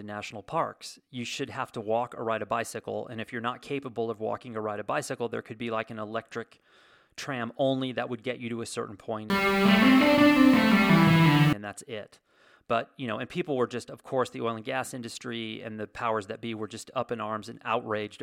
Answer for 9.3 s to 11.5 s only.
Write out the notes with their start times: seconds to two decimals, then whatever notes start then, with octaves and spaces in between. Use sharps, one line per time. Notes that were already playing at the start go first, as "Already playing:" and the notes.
Already playing: G3
9.65 A3
9.82 C4
10.00 D4
10.18 D4
10.36 C4
10.53 A3
10.71 G3
10.89 E3
11.07 E3
11.25 D3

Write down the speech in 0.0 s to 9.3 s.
national parks? You should have to walk or ride a bicycle. And if you're not capable of walking or ride a bicycle, there could be like an electric tram only that would get you to a certain point